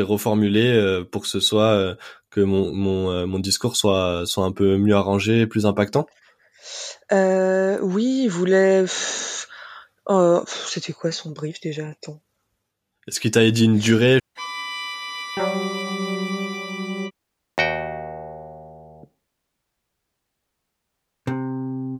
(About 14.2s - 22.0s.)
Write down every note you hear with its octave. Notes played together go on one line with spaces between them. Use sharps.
B5 D6
F#3 G3
D#2 F#4 G5
C3